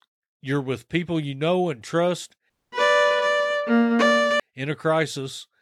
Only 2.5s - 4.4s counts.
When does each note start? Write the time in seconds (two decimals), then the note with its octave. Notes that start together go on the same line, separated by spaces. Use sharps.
2.74 B4 D5
3.21 D5
3.67 A#3
3.99 D5